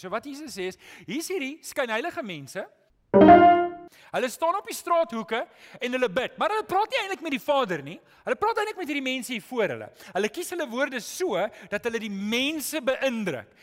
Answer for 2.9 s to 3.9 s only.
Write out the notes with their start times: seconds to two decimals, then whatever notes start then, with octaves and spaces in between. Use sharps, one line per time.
3.14 G3
3.21 D#4
3.28 F4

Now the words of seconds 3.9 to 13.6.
Hulle staan op die straathoeke en hulle bid, maar hulle praat nie eintlik met die Vader nie. Hulle praat eintlik met hierdie mense hier voor hulle. Hulle kies hulle woorde so dat hulle die mense beïndruk.